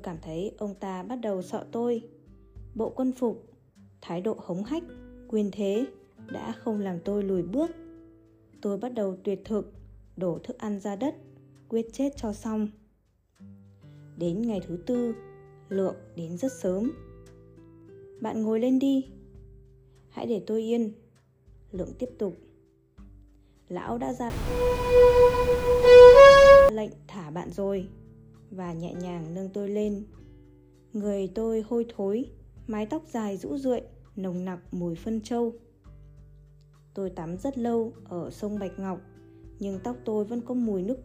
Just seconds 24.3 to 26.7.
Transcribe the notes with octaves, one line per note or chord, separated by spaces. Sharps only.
B4
B4
C#5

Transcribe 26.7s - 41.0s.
lệnh thả bạn rồi Và nhẹ nhàng nâng tôi lên. Người tôi hôi thối, Mái tóc dài rũ rượi Nồng nặc mùi phân trâu. Tôi tắm rất lâu ở sông Bạch Ngọc. Nhưng tóc tôi vẫn có mùi nước